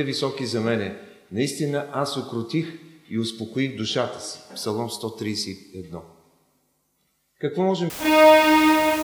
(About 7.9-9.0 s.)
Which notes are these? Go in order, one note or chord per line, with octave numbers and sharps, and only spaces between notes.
D#4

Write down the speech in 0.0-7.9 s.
високи за мене. Наистина аз окрутих и успокоих душата си. Псалом 131. Какво можем